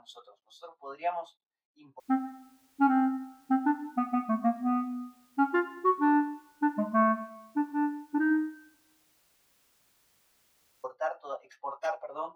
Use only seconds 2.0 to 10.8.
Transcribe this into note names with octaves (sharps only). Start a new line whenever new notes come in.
C4
C#4
C4
C4
D4
B3
B3
A3
A#3
B3
C#4
F4
F#4
D4
D4
G#3
A3
D4
D4
D4
D#4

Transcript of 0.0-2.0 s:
nosotros. Nosotros podríamos